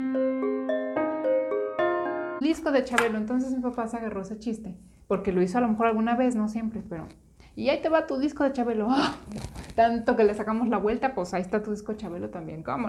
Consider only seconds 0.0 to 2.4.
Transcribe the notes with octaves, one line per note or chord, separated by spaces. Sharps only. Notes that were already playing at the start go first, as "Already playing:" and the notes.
Already playing: C4
C5
G#4
D#5
D4 D#4
C5
G#4
F4 D#5
D4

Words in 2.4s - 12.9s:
disco de Chabelo. Entonces mi papá se agarró ese chiste, porque lo hizo a lo mejor alguna vez, no siempre, pero... Y ahí te va tu disco de Chabelo. ¡Ah! Tanto que le sacamos la vuelta, pues ahí está tu disco de Chabelo también, ¿cómo